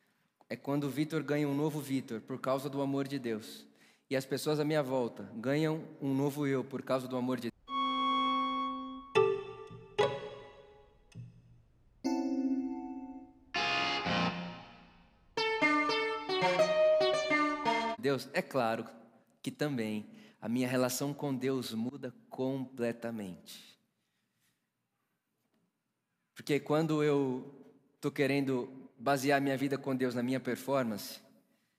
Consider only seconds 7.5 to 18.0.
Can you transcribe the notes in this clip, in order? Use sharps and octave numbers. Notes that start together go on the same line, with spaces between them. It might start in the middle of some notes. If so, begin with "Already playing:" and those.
C4 C#6
G4 A4
G#4 B4 C#5
C4 C#4 E4 F#5 A5
F4 G#4
F2 A#2
A4
D4
A4
F#4
F3
D#5
F#4
D5
D4
A3